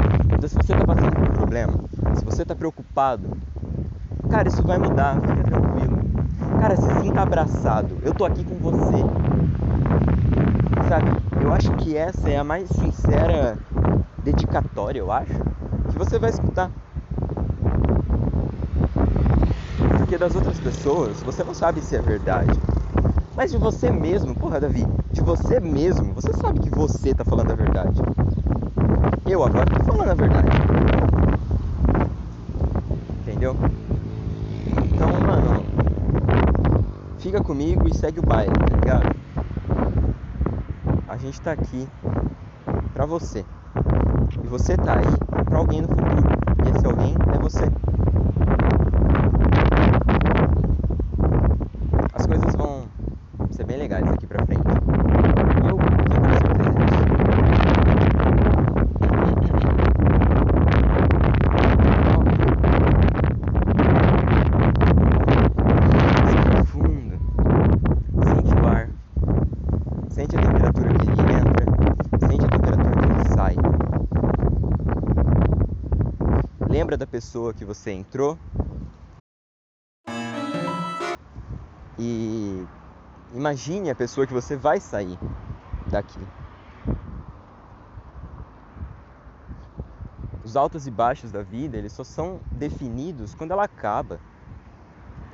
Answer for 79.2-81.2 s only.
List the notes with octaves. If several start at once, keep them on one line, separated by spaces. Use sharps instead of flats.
A#2 E4
C#4 D4 E5
F3
B5
G#3 C#4 D4 F4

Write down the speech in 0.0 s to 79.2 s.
Então se você tá passando por um problema, se você tá preocupado, Cara, isso vai mudar, fica tranquilo. Cara, se sinta abraçado. Eu tô aqui com você. Sabe? Eu acho que essa é a mais sincera dedicatória, eu acho, que você vai escutar. Porque das outras pessoas, você não sabe se é verdade. Mas de você mesmo, porra, Davi, de você mesmo, você sabe que você tá falando a verdade. Eu agora tô falando a verdade. Entendeu? Então, mano, fica comigo e segue o baile, tá ligado? Gente tá aqui pra você. E você tá aí pra alguém no futuro. E esse alguém é você. As coisas vão ser bem legais aqui pra frente. Eu tenho pra certeza disso. Respira fundo. Sente o ar. Sente a temperatura que ele entra. Sente a temperatura que ele sai. Lembra da pessoa que você entrou